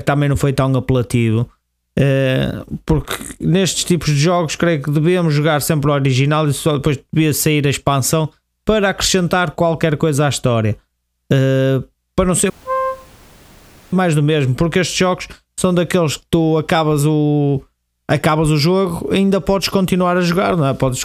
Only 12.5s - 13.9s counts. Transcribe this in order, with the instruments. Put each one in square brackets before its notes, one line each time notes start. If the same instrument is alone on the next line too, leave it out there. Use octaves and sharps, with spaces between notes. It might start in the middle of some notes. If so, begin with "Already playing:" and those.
[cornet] C5